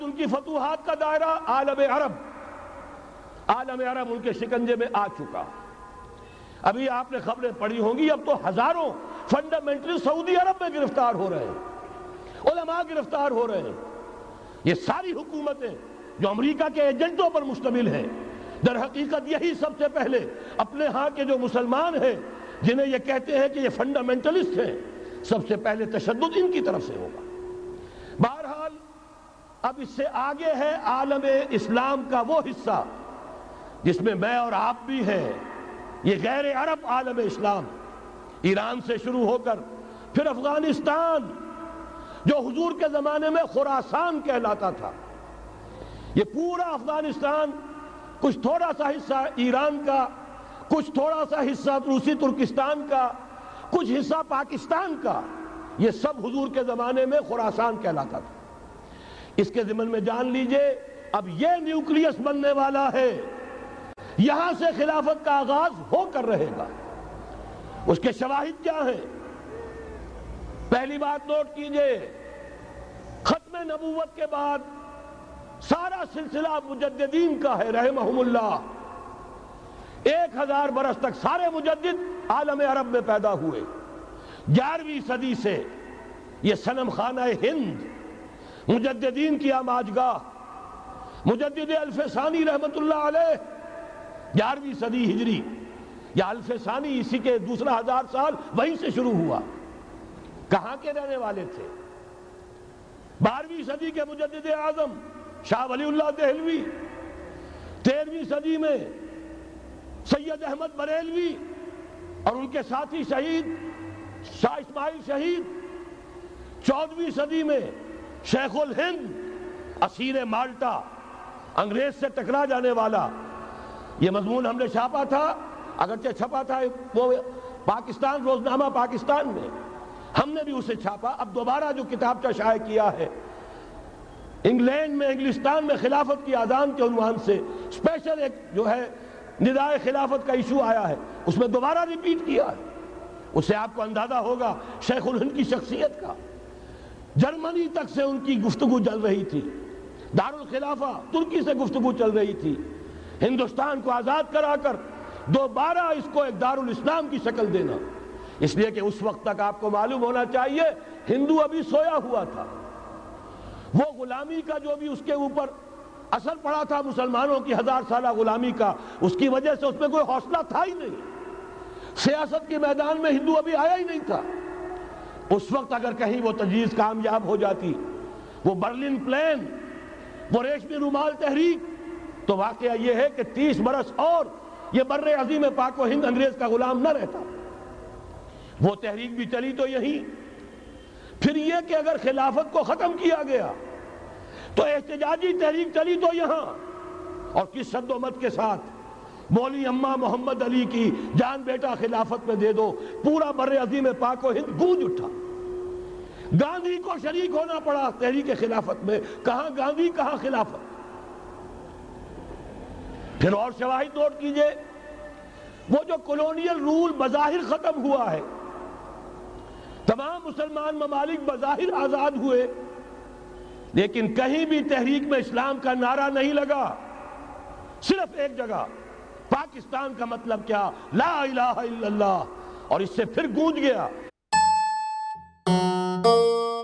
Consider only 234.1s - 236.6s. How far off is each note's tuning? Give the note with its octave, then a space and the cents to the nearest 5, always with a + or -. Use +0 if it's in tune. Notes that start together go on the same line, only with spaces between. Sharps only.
A5 -20
F#3 -25
A#3 -10